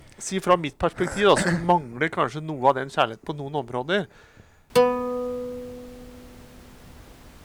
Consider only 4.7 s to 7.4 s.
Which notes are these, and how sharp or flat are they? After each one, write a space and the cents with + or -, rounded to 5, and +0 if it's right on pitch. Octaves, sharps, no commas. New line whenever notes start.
B3 +5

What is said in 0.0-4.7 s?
si fra mitt perspektiv, da, så mangler kanskje noe av den kjærligheten på noen områder.